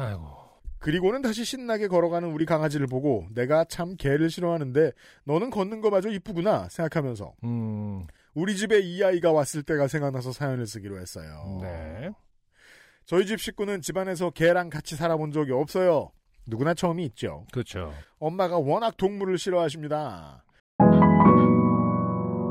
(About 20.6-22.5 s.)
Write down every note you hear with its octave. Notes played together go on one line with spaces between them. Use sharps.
F#2 E3 G#3 B3 G#5
B5
B5
A#2 F#3 B3 D#4 C#6